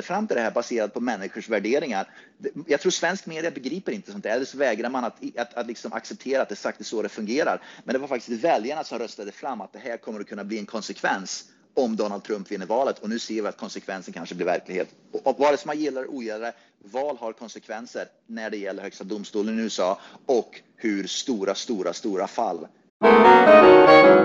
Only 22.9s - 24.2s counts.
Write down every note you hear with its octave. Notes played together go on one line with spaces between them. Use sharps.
D3 G#3 A3 B3 E4 A#4
F#3 A#3 B3 C#4 F#4
G#2 D3 A3 D#5
D3 D#3 C#4 F4 F#4
D#3 C#5
G#2 E3 F#3 C#4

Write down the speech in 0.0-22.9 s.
fram till det här baserat på människors värderingar. Jag tror svensk media begriper inte sånt där, eller så vägrar man att, att, att liksom acceptera att det är sagt så det fungerar. Men det var faktiskt väljarna som röstade fram att det här kommer att kunna bli en konsekvens om Donald Trump vinner valet och nu ser vi att konsekvensen kanske blir verklighet. Och vare sig man gillar eller ogillar val har konsekvenser när det gäller Högsta domstolen i USA och hur stora, stora, stora fall